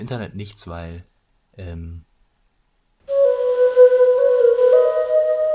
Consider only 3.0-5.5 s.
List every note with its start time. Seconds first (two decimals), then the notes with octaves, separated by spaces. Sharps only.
3.09 C#5
3.25 B4
4.18 C#5
4.29 B4
4.40 A#4
4.57 B4
4.73 D#5